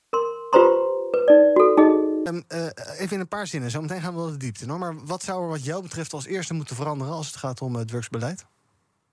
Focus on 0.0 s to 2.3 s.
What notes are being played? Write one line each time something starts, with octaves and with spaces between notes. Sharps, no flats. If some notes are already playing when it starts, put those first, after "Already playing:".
A#4 C6
F4 G4 B4 C5 A#5 C6
B4
D#4 D5
F#4 A4
D#4 G#4 D#5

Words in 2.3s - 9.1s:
Um, uh, even in een paar zinnen, zometeen gaan we wel de diepte. No? Maar wat zou er wat jou betreft als eerste moeten veranderen als het gaat om het drugsbeleid?